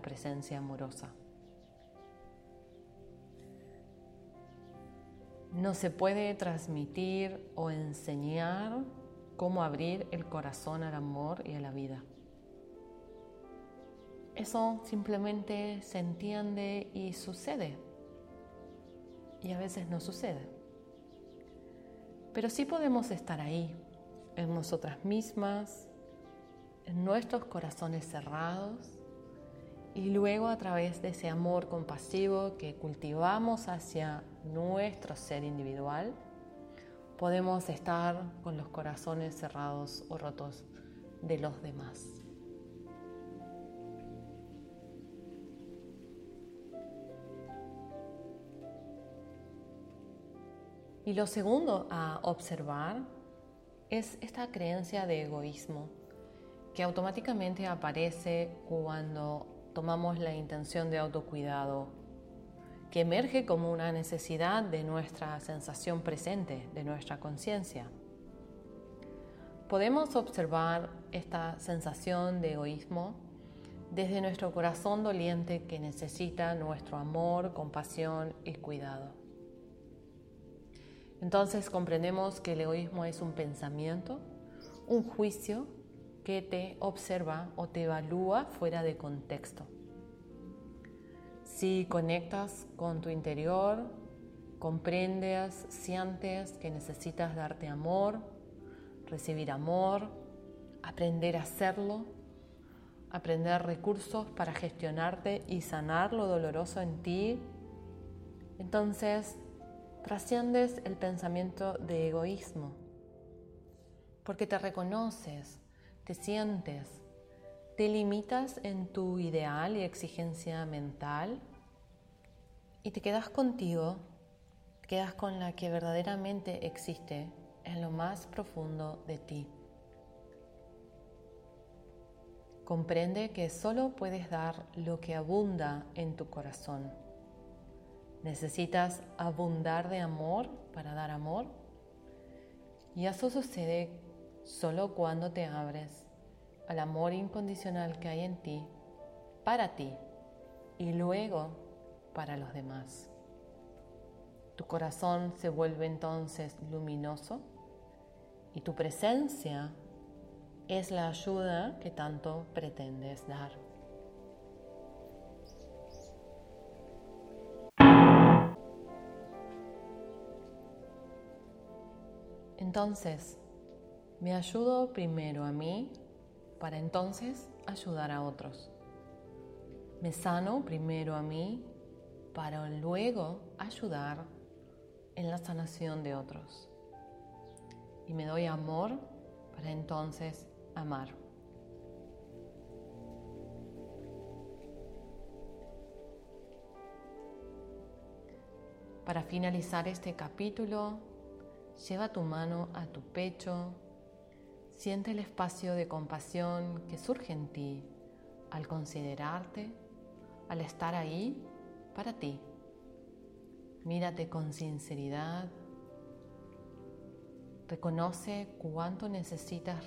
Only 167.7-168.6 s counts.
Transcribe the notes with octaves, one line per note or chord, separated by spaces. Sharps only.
E1 A#1 E3 C#4